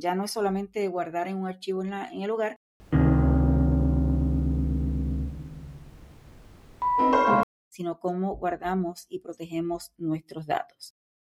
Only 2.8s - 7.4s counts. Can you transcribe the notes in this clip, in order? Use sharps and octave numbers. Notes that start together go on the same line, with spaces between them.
C#2 C3 D#3
B5
B3 C4 D#4
C5 C#6 F6
F#1 G#3 F5 F#5 C6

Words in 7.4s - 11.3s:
sino cómo guardamos y protegemos nuestros datos.